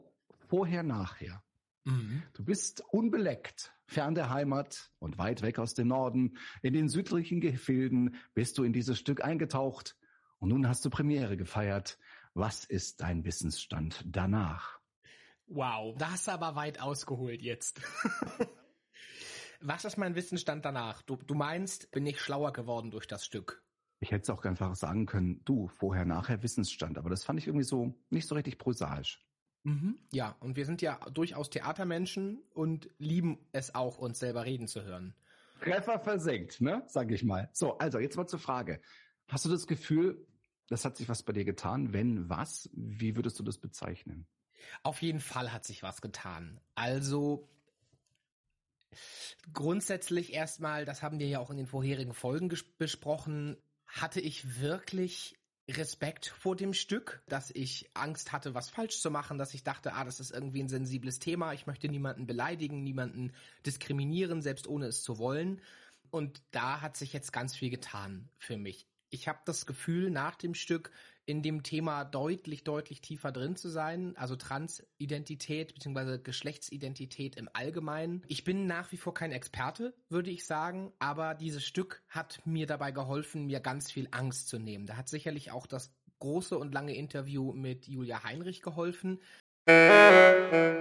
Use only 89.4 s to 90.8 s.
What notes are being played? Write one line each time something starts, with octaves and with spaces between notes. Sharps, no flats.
E3
G#3
F#3
E3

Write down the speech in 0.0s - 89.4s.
Vorher, nachher. Mhm. Du bist unbeleckt, fern der Heimat und weit weg aus dem Norden. In den südlichen Gefilden bist du in dieses Stück eingetaucht. Und nun hast du Premiere gefeiert. Was ist dein Wissensstand danach? Wow, da hast du aber weit ausgeholt jetzt. Was ist mein Wissensstand danach? Du, du meinst, bin ich schlauer geworden durch das Stück? Ich hätte es auch einfach sagen können, du, vorher, nachher Wissensstand. Aber das fand ich irgendwie so nicht so richtig prosaisch. Mhm. Ja, und wir sind ja durchaus Theatermenschen und lieben es auch, uns selber reden zu hören. Treffer versenkt, ne? Sag ich mal. So, also jetzt mal zur Frage. Hast du das Gefühl, das hat sich was bei dir getan? Wenn was, wie würdest du das bezeichnen? Auf jeden Fall hat sich was getan. Also grundsätzlich erstmal, das haben wir ja auch in den vorherigen Folgen besprochen, hatte ich wirklich Respekt vor dem Stück, dass ich Angst hatte, was falsch zu machen, dass ich dachte, ah, das ist irgendwie ein sensibles Thema, ich möchte niemanden beleidigen, niemanden diskriminieren, selbst ohne es zu wollen. Und da hat sich jetzt ganz viel getan für mich ich habe das Gefühl, nach dem Stück in dem Thema deutlich, deutlich tiefer drin zu sein, also Transidentität bzw. Geschlechtsidentität im Allgemeinen. Ich bin nach wie vor kein Experte, würde ich sagen, aber dieses Stück hat mir dabei geholfen, mir ganz viel Angst zu nehmen. Da hat sicherlich auch das große und lange Interview mit Julia Heinrich geholfen,